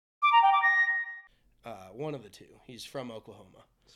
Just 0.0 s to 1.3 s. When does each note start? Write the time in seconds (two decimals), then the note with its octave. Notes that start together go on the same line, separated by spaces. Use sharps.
0.23 D6
0.33 A#5
0.43 G5
0.53 D6
0.63 A#6